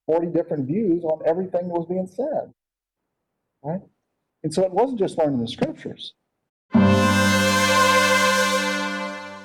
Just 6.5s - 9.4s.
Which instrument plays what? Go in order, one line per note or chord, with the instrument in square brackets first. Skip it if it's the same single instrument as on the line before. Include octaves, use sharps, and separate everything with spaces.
[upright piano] G2 [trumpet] D4 [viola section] C5